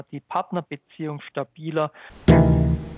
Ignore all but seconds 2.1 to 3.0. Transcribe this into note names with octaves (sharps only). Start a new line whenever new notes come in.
D2 C3 D#3 E3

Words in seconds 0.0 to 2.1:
die Partnerbeziehung stabiler.